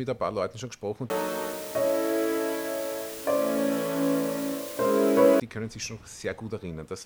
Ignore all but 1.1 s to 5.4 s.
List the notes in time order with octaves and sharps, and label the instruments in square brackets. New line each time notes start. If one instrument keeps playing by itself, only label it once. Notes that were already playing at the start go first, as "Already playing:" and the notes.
Already playing: [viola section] F#3 A#3 D#4 F#4 A4 [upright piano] D#5
[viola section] C#4 E4 A4 [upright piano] C#5 D#5
[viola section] E3 A3 C#4 [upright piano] C5 D5
[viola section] G#3 C#4 E4 [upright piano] A#4 C5
[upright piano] B4 C#5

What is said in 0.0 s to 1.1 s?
mit ein paar Leuten schon gesprochen und